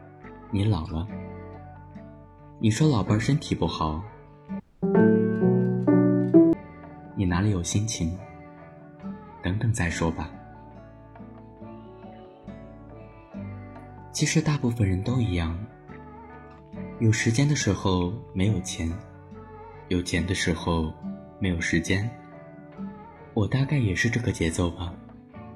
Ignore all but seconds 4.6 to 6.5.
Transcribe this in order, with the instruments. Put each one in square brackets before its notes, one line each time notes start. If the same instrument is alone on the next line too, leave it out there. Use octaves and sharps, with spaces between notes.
[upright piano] G3
A2 F#3 A3
B2 F#3
B2 F#3 D4
E3 E4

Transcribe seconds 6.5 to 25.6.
你哪里有心情？等等再说吧。其实大部分人都一样，有时间的时候没有钱，有钱的时候。没有时间，我大概也是这个节奏吧。